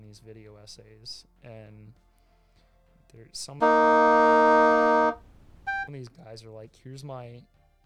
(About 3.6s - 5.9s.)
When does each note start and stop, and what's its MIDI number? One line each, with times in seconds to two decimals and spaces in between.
3.61 5.09 58
3.61 5.09 63
5.67 5.83 79